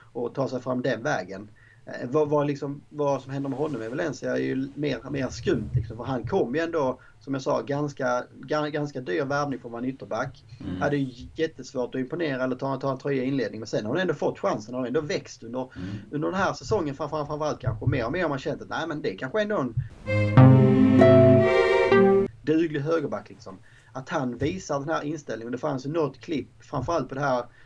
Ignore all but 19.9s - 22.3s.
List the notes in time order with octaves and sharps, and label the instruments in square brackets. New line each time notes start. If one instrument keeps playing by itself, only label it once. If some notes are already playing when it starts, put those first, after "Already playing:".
[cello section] G#2 C5
[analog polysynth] G#2 C3 [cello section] A3 C4
[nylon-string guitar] F#4 E5
[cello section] G4 A#4 C5
[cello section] A#2 G3 [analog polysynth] G4